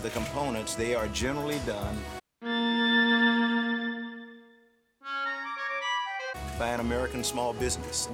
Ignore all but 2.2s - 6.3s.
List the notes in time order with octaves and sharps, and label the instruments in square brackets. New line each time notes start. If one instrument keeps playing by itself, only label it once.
[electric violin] A#3 A6
[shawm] C#4
A#5
D6
C#5
D6
B5
G5
C5